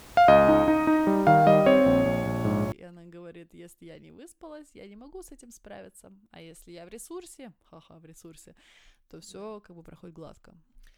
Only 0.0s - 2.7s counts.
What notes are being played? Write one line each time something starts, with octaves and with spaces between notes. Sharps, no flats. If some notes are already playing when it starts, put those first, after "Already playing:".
F5
C#2 D#5
D#4
D#4
D#4
G3
D#3 F5
G3 D#5
C4 C#5
A#1
A#1
A#1
G#2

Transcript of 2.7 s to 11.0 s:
И она говорит, если я не выспалась, я не могу с этим справиться. А если я в ресурсе, ха-ха, в ресурсе, то все как бы проходит гладко.